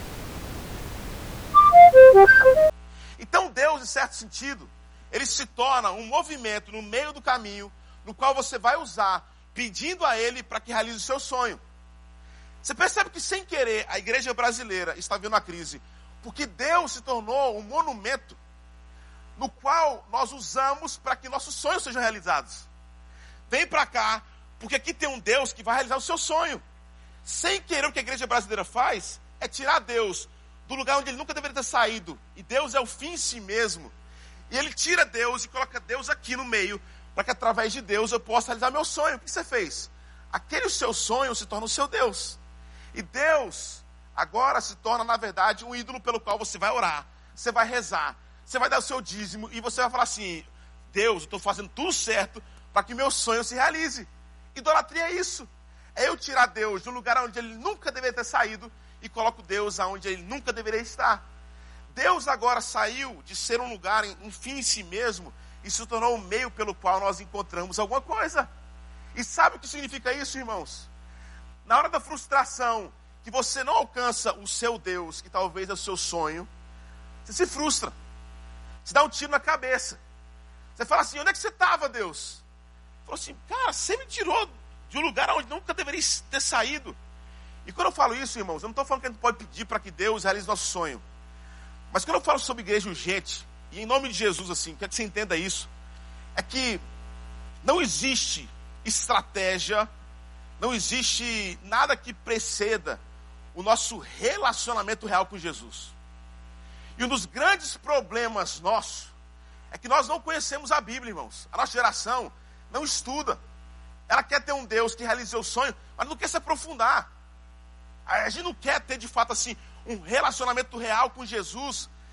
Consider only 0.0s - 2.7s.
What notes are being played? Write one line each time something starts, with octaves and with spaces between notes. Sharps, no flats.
D6
F5
C5
G4
G6
C5
D#5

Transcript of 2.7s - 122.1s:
Então Deus, em certo sentido, Ele se torna um movimento no meio do caminho, no qual você vai usar, pedindo a Ele para que realize o seu sonho. Você percebe que sem querer a igreja brasileira está vendo a crise, porque Deus se tornou um monumento no qual nós usamos para que nossos sonhos sejam realizados. Vem para cá, porque aqui tem um Deus que vai realizar o seu sonho. Sem querer o que a igreja brasileira faz é tirar Deus do lugar onde ele nunca deveria ter saído. E Deus é o fim em si mesmo. E ele tira Deus e coloca Deus aqui no meio, para que através de Deus eu possa realizar meu sonho. O que você fez? Aquele seu sonho se torna o seu Deus. E Deus agora se torna, na verdade, um ídolo pelo qual você vai orar, você vai rezar, você vai dar o seu dízimo e você vai falar assim: Deus, eu estou fazendo tudo certo para que meu sonho se realize. Idolatria é isso. É eu tirar Deus do lugar onde ele nunca deveria ter saído e coloco Deus aonde ele nunca deveria estar. Deus agora saiu de ser um lugar, um fim em si mesmo, e se tornou o um meio pelo qual nós encontramos alguma coisa. E sabe o que significa isso, irmãos? Na hora da frustração, que você não alcança o seu Deus, que talvez é o seu sonho, você se frustra. Você dá um tiro na cabeça. Você fala assim: onde é que você estava, Deus? Falou assim, cara, você me tirou de um lugar onde nunca deveria ter saído. E quando eu falo isso, irmãos, eu não estou falando que a gente pode pedir para que Deus realize nosso sonho. Mas quando eu falo sobre igreja urgente, e em nome de Jesus, assim, quero que você entenda isso, é que não existe estratégia não existe nada que preceda o nosso relacionamento real com Jesus. E um dos grandes problemas nossos é que nós não conhecemos a Bíblia, irmãos. A nossa geração não estuda. Ela quer ter um Deus que realize o sonho, mas não quer se aprofundar. A gente não quer ter de fato assim um relacionamento real com Jesus.